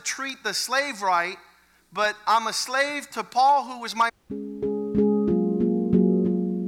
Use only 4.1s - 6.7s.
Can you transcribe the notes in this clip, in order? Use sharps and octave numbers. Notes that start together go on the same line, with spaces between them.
G#3 C#4 G#4
G#3 C#4 G#4
G#3 C#4 G#4
F#3 A#3 F4 G#4
F#3 A#3 F4 G#4
F#3 A#3 F4 G#4
F#3 A#3 F4 G#4